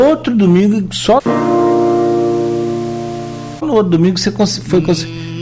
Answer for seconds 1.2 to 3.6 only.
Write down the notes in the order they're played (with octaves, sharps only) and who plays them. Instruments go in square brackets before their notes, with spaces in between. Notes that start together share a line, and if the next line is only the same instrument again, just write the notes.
[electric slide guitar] A#2 D3 A#3 B3 D#4 F4